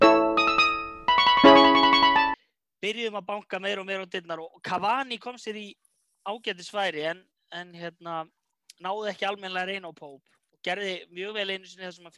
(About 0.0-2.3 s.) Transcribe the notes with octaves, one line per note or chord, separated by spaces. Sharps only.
E4 A4 C#5 E6
D#6
E6
D#6
B5
C#6
B5
C#6
C#4 E4 G#4 C#5 B5
C#6
B5
C#6
B5
C#6
B5
A5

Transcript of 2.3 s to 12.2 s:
byrjuðum að banka meira og meira á dyrnar og Cavani kom sér í ágættisfæri en, en hérna náði ekki almennilega reyna á Póp og gerði mjög vel einu sinni þar sem hann